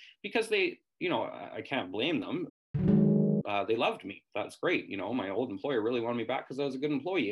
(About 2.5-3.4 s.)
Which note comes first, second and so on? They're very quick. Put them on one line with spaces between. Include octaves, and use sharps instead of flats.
D3 F#3 D#3 G#3